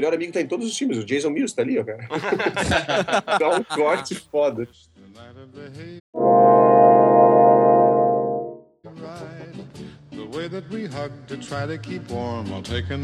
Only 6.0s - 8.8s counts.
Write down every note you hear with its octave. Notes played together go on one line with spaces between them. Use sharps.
D2 C3 G#3 A#3 D#4 F4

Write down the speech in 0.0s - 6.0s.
melhor amigo tá em todos os filmes, o Jason Mills tá ali, ó, cara. Dá um corte foda.